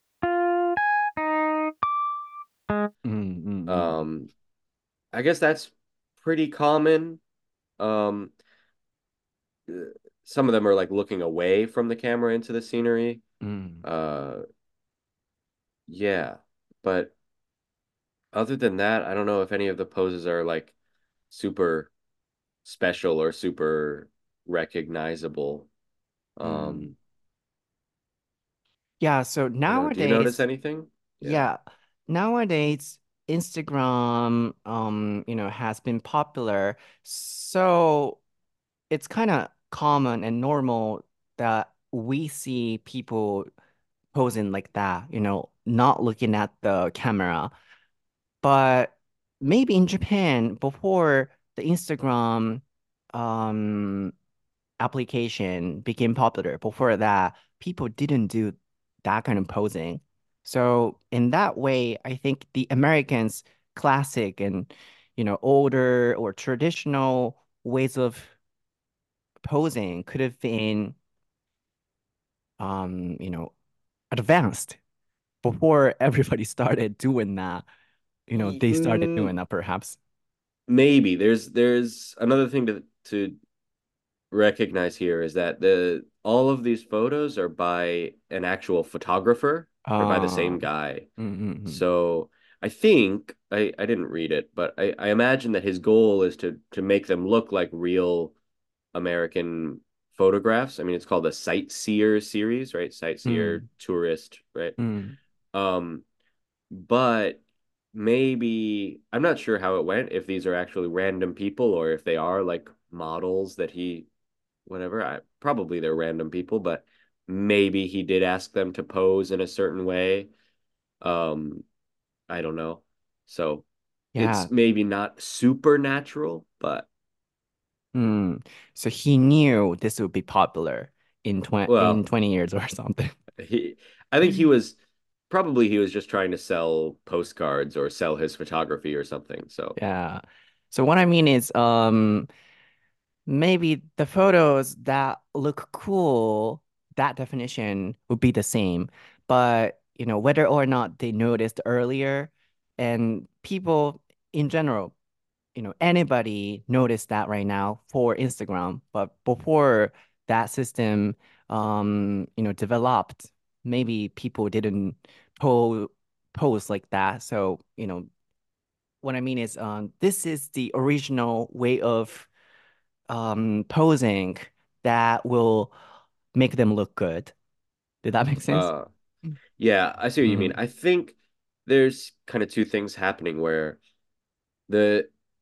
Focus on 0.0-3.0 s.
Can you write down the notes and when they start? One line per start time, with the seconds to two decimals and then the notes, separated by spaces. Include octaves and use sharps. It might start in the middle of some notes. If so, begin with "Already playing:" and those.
0.23 F4
0.77 G#5
1.17 D#4
1.83 D6
2.70 G#3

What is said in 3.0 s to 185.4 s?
Mm, mm, mm, Um, I guess that's pretty common. Um, some of them are like looking away from the camera into the scenery. mm, Uh, yeah, but other than that, I don't know if any of the poses are like super special or super recognizable. mm. Um, Yeah, so I don't know. Do you notice anything? Yeah. yeah, nowadays Instagram um, you know, has been popular. So it's kind of common and normal that we see people posing like that, you know, not looking at the camera. But maybe in Japan, before the Instagram um application became popular, before that, people didn't do that kind of posing. So in that way, I think the Americans' classic and you know older or traditional ways of posing could have been um, you know, advanced before everybody started doing that. You know, they started doing mm, that perhaps. Maybe there's there's another thing to to recognize here is that the all of these photos are by an actual photographer or by the same Um, guy. mm-hmm. So I think I, I didn't read it, but I, I imagine that his goal is to to make them look like real American photographs. I mean, it's called the sightseer series, right? Sightseer Mm, tourist, right? mm, Um, but maybe I'm not sure how it went, if these are actually random people or if they are like models that he whatever. I probably they're random people, but maybe he did ask them to pose in a certain way. Um, I don't know. So yeah. it's maybe not supernatural, but Mm. So he knew this would be popular in 20 in 20 years or something. he I think he was probably he was just trying to sell postcards or sell his photography or something. So Yeah. So what I mean is, um, maybe the photos that look cool, that definition would be the same. But, you know, whether or not they noticed earlier, and people in general, you know, anybody noticed that right now for Instagram. But before that system, um, you know, developed, maybe people didn't po post like that. So, you know, what I mean is, um, this is the original way of um, posing that will make them look good. Did that make sense? uh yeah, I see what you mean. I think there's kind of two things happening where the